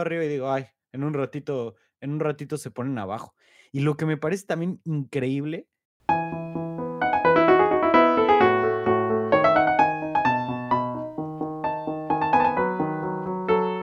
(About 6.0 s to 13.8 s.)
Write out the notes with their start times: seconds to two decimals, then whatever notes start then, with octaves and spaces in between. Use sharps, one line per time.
6.09 E3 G#5
6.32 E3
6.55 E3
6.78 B3
7.01 D#4 F#5
7.13 G#5
7.24 E3 B4
7.36 E4
7.48 D#4 F#4
7.59 G#4
7.71 D#4 F#4
7.83 E4
7.94 B3 E4
8.17 B3 A4
8.29 G#4
8.40 A2 F#4
8.63 A3
8.86 A2 F#4
9.10 A3
9.32 D#3 C#5
9.44 E5
9.55 D#4 F#5
9.67 F#5
9.79 D#3 G#5
10.02 D#4
10.15 G#5
10.25 B2 A5
10.48 B2
10.71 B2 B5
10.94 D#4
11.18 D#3
11.41 D#3
11.64 D#4 A5
11.87 D#3
12.10 D#3 G#5
12.21 A5
12.33 B3 G#5
12.40 A5
12.45 G#5
12.56 F#3 B4
12.80 D#3
13.03 F#3
13.26 F#3
13.48 F#3 A4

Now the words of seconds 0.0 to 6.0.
arriba y digo, ay, en un ratito, en un ratito se ponen abajo. Y lo que me parece también increíble